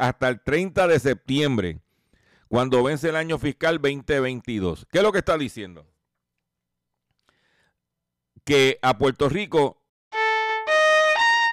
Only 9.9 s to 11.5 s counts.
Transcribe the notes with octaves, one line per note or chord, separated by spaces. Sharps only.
A4
D#5
A#5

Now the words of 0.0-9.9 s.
hasta el 30 de septiembre, cuando vence el año fiscal 2022. ¿Qué es lo que está diciendo? Que a Puerto Rico,